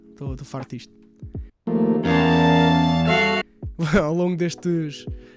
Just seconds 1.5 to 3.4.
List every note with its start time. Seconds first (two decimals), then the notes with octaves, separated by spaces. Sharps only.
1.67 D#2 F3 A3 A#3
2.05 E2 C#4 A#4 F5 A5
3.07 G3 F#4 A4 E5 F5